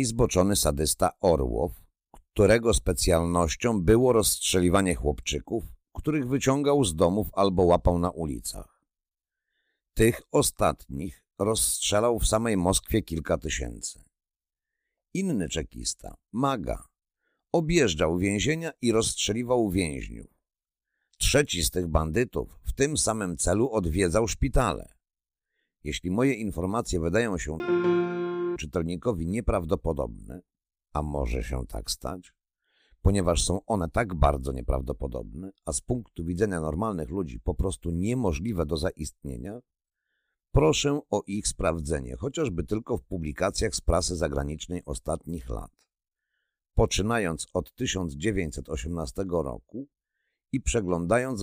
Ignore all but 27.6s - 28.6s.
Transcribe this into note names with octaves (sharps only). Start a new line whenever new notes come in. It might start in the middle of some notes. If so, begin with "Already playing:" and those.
Already playing: F4
F3
F3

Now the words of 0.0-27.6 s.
zboczony sadysta Orłow, którego specjalnością było rozstrzeliwanie chłopczyków, których wyciągał z domów albo łapał na ulicach. Tych ostatnich rozstrzelał w samej Moskwie kilka tysięcy. Inny czekista, Maga, objeżdżał więzienia i rozstrzeliwał więźniów. Trzeci z tych bandytów w tym samym celu odwiedzał szpitale. Jeśli moje informacje wydają się